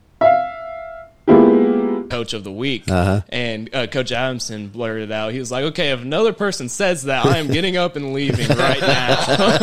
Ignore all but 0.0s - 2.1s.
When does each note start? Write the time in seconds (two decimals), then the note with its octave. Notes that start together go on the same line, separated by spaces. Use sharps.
0.21 E5 F5
1.28 G#3 A#3 B3 E4 F4 G4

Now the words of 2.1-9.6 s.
coach of the week. Uh-huh. And uh, Coach Adamson blurted out, he was like, "Okay, if another person says that, I am getting up and leaving right now."